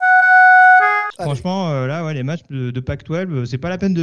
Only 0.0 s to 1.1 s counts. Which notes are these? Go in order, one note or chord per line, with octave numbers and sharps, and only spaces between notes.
F#5
F#5
G#4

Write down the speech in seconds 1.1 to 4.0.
allez. Franchement, euh, là, ouais, les matchs de, de Pac-12, euh, c'est pas la peine de